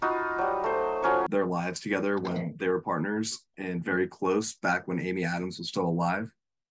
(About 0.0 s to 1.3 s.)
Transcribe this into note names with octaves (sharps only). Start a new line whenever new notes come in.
D#4 F4 F#4 B5
F#3 G3
A3 C5
F3 F#3 C#4 C#6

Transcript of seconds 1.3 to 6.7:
their lives together when they were partners and very close back when Amy Adams was still alive.